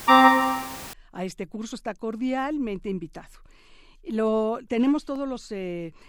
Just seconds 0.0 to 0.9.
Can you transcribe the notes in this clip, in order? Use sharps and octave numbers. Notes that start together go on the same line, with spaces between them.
C4 A#5 D6
A#5 D6
C4